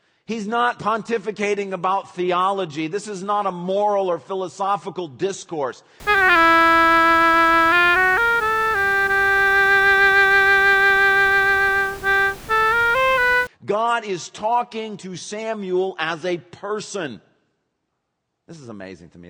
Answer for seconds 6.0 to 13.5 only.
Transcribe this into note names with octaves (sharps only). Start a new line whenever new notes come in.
G#4
G4
F#4
F4
E4
F4
F#4
A#4
A4
G4
G4
G4
A4
A#4
C5
B4